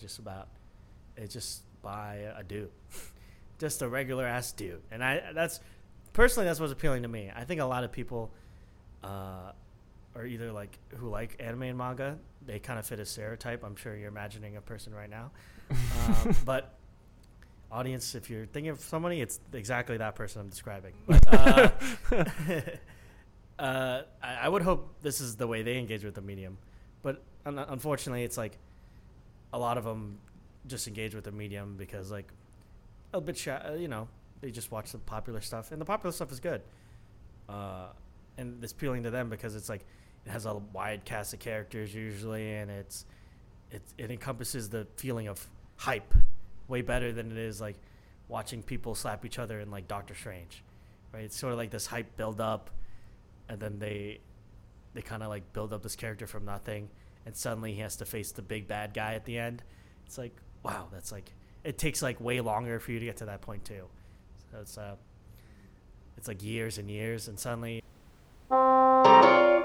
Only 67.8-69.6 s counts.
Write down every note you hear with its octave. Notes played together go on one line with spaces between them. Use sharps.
C4
A2 G3 A#5
F4 C#5 D5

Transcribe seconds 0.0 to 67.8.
just about it's just by a dude. Just a regular ass dude. And i that's personally that's what's appealing to me. I think a lot of people uh are either like who like anime and manga they kind of fit a stereotype. I'm sure you're imagining a person right now. Um, but audience, if you're thinking of somebody, it's exactly that person I'm describing. But, uh, uh, I, I would hope this is the way they engage with the medium, but un- unfortunately, it's like a lot of them just engage with the medium because like a bit, shy, uh, you know, they just watch the popular stuff, and the popular stuff is good, uh, and it's appealing to them because it's like it has a wide cast of characters usually, and it's it it encompasses the feeling of hype way better than it is like watching people slap each other in like Doctor Strange, right? It's sort of like this hype build up, and then they they kind of like build up this character from nothing, and suddenly he has to face the big bad guy at the end. It's like wow, that's like it takes like way longer for you to get to that point too. So it's uh, it's like years and years, and suddenly